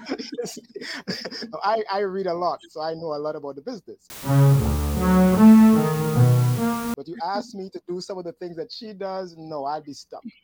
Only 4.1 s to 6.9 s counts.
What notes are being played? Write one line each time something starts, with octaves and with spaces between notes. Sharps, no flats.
C#3
D2
F#3
A3
D#3
B2
A#3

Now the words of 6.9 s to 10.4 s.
But you ask me to do some of the things that she does, no, I'd be stuck.